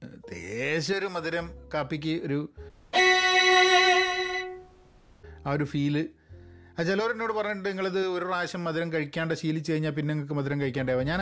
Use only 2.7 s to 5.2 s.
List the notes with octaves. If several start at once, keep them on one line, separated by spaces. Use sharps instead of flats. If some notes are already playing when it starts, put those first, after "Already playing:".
F#4 B6